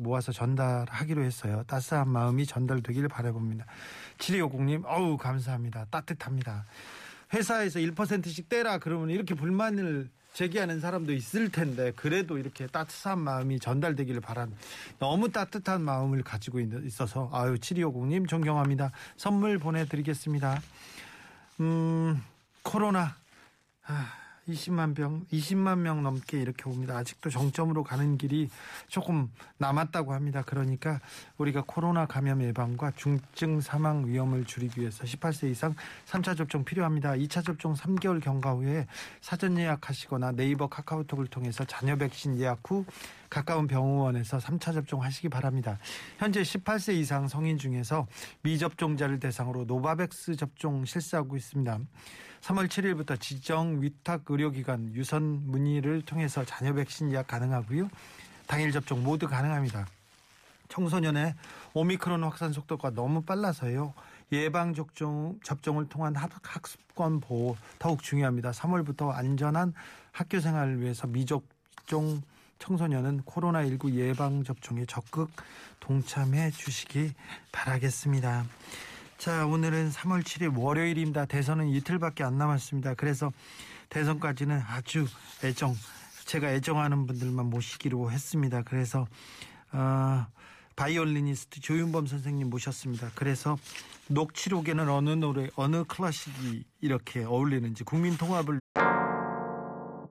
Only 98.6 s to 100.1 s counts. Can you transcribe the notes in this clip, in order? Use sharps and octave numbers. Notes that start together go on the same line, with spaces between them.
F#2 D3 F3 A#3